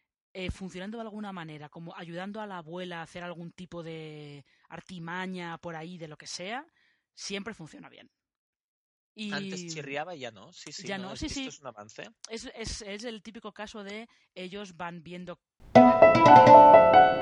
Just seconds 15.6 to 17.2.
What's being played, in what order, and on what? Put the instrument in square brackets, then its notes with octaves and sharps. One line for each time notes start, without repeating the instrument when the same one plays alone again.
[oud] B3 [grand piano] E5
[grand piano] E5
[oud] E4
[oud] D4 [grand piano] F#5
[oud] C4
D4
[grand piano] E5
E5
F#5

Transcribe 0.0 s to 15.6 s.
eh, funcionando de alguna manera, como ayudando a la abuela a hacer algún tipo de artimaña por ahí, de lo que sea, siempre funciona bien. Y... Antes chirriaba y ya no. Sí, sí, ya no, sí, sí. es un avance. Es, es, es, el típico caso de ellos van viendo